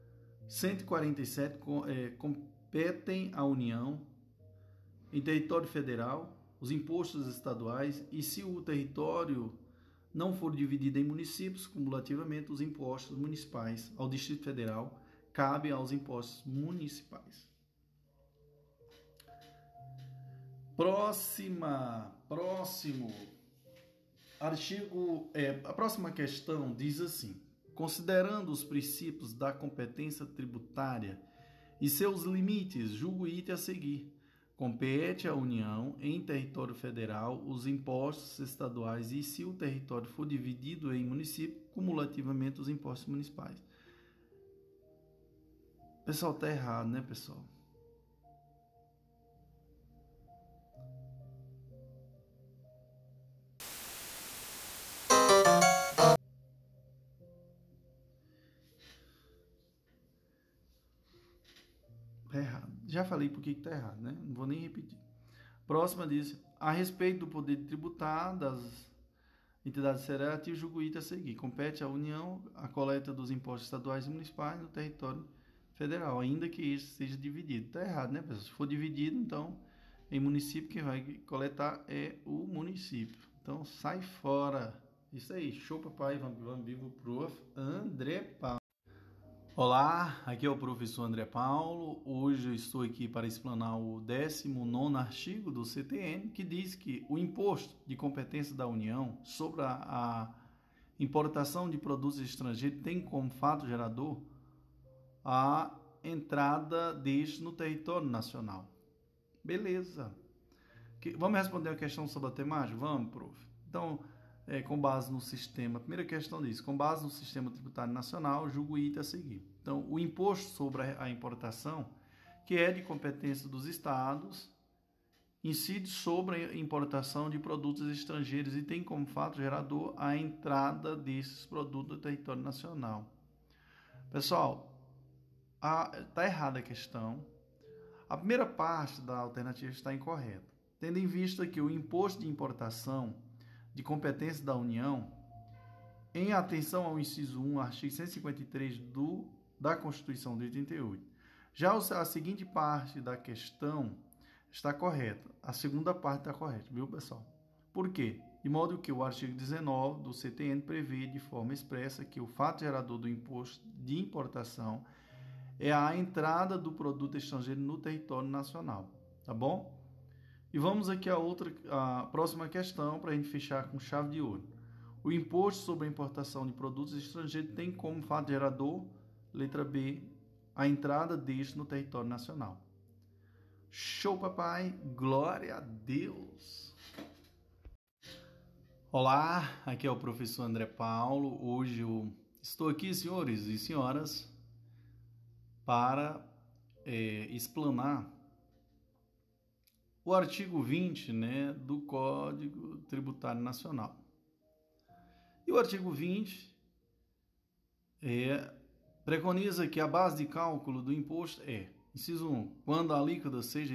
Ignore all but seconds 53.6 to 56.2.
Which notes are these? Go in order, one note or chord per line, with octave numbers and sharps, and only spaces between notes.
G#3 C4 B4 C5
G3 B5 D6
F3 D5
C#5 F5 F#5
D#3 E3 A#3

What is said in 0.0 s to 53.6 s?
147 é, competem à União em território federal os impostos estaduais e se o território não for dividido em municípios cumulativamente os impostos municipais ao Distrito Federal cabem aos impostos municipais. Próxima, próximo artigo, é, a próxima questão diz assim: considerando os princípios da competência tributária e seus limites, julgo item a seguir. Compete à União, em território federal, os impostos estaduais e, se o território for dividido em município, cumulativamente os impostos municipais. Pessoal, tá errado, né, pessoal?